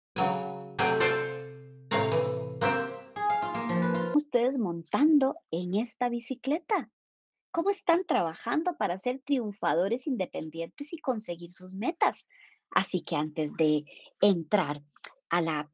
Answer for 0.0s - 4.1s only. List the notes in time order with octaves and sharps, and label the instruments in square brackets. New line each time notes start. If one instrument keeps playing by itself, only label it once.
[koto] C#3 F#3 G#5
C3 F#3 A3 G4 G#4 G#5
A4 C5 D5 F5 G#5
A2 C3 C#5 F5 A#5
E3
A#3 C4 G4 E5
[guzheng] G#4
F5
F4
A#3
F3
B4
F4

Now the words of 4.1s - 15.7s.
ustedes montando en esta bicicleta? ¿Cómo están trabajando para ser triunfadores independientes y conseguir sus metas? Así que antes de entrar a la